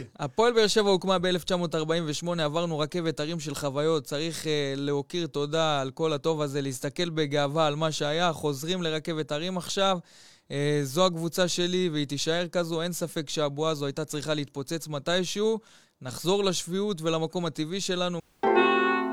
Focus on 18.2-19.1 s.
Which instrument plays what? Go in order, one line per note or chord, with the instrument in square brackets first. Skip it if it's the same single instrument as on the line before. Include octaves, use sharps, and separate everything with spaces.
[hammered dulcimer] A3 F4 [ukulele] G4 C5
[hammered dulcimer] C4 C#6 [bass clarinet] F#4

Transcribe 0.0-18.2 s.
הפועל באר שבע הוקמה ב-1948, עברנו רכבת הרים של חוויות, צריך uh, להוקיר תודה על כל הטוב הזה, להסתכל בגאווה על מה שהיה, חוזרים לרכבת הרים עכשיו. Uh, זו הקבוצה שלי והיא תישאר כזו, אין ספק שהבועה הזו הייתה צריכה להתפוצץ מתישהו. נחזור לשפיות ולמקום הטבעי שלנו,